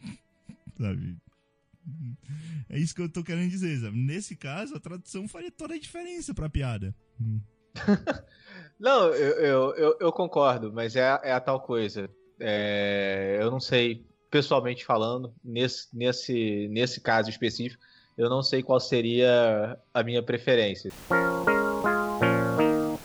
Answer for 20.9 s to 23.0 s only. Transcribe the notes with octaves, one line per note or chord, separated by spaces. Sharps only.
F3 C#4 A#4
G#3 C#4 A#4
G#3 F4 G#4
A#2 F3 C#4
D#3 A#3 D#4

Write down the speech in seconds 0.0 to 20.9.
Sabe? É isso que eu tô querendo dizer, sabe? Nesse caso, a tradução faria toda a diferença pra piada. Não, eu, eu, eu, eu concordo, mas é, é a tal coisa. É, eu não sei, pessoalmente falando, nesse, nesse, nesse caso específico, eu não sei qual seria a minha preferência.